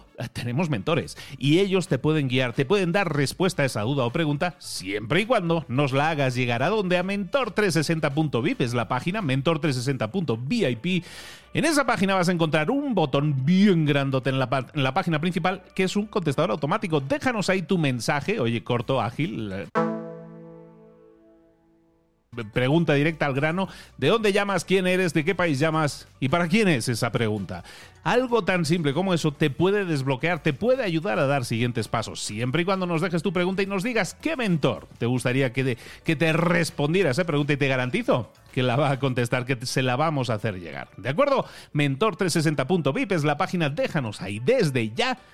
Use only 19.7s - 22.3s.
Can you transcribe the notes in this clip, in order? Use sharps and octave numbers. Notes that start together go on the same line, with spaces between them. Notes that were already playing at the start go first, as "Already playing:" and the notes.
E3 A3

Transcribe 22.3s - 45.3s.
pregunta directa al grano, ¿de dónde llamas? ¿Quién eres? ¿De qué país llamas? ¿Y para quién es esa pregunta? Algo tan simple como eso te puede desbloquear, te puede ayudar a dar siguientes pasos, siempre y cuando nos dejes tu pregunta y nos digas qué mentor te gustaría que, que te respondiera esa pregunta y te garantizo que la va a contestar, que se la vamos a hacer llegar. ¿De acuerdo? Mentor360.vip es la página, déjanos ahí desde ya